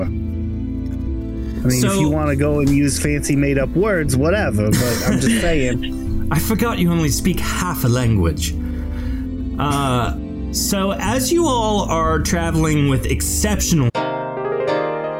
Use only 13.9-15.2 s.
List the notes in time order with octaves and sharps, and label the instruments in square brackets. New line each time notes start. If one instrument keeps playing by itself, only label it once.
[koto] C3 D#3 A#3 [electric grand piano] C5
[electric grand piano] G4
G#4
A#4
C5
[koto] D#3 A#3 F4 [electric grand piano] D5
[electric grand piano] D#5